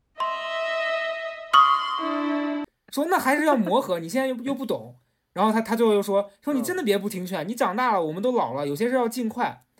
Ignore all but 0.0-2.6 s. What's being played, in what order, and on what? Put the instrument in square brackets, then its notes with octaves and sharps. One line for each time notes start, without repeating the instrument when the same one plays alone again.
[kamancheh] D#5 E5 [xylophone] C6
[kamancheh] C6 [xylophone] C#6 D#6 F6
[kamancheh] D4 E4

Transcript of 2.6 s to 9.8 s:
说那还是要磨合，你现在又又不懂，然后他他最后又说说你真的别不听劝，你长大了，我们都老了，有些事要尽快。